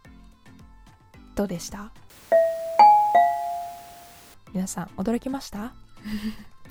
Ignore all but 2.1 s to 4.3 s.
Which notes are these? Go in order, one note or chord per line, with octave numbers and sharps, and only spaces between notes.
E5
G#5
F5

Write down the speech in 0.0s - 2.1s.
どうでした？